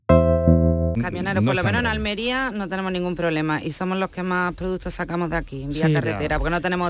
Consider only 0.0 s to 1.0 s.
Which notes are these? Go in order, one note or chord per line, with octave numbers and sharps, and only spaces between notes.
E2 C5 E5
E2